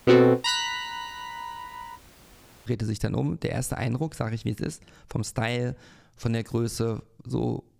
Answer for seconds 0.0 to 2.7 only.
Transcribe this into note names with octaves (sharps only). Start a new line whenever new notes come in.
B2 B3 C4 F#4 A4
A#5 B5 F#6 B6